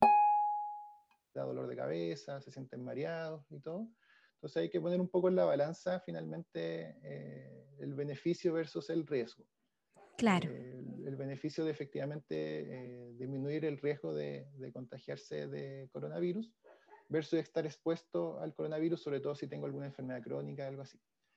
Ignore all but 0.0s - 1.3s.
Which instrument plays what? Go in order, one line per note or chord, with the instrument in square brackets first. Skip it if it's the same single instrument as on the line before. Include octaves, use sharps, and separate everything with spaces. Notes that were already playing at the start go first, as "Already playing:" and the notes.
[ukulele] G#5